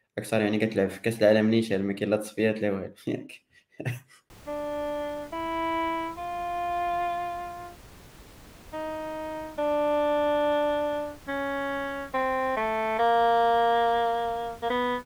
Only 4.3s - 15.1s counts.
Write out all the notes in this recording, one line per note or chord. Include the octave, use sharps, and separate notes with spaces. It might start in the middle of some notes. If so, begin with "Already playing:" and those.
D4
E4
F4
D#4
D4
C#4
C4
A3
A#3
A#3
B3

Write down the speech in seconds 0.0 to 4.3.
أكثر يعني كتلعب في كاس العالم نيشان ما كاين لا تصفيات لا والو ياك